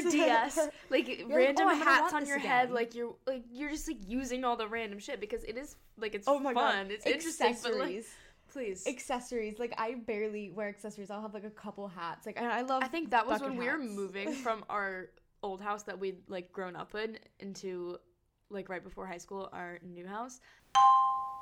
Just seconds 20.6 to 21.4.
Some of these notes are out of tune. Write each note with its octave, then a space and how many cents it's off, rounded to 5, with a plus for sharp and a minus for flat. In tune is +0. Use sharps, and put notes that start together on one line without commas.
G5 +40 C6 +0